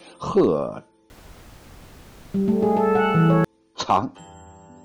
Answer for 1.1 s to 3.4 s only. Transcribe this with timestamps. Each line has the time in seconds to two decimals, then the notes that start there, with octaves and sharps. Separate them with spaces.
2.34 G3
2.48 A3
2.63 G#4
2.77 A4
2.95 F#5
3.14 E3
3.30 C#5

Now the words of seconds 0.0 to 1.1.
贺